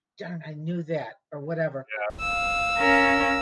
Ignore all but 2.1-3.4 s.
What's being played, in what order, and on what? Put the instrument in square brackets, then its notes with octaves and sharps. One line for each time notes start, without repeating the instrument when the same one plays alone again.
[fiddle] F5 E6
[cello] C#4 A#4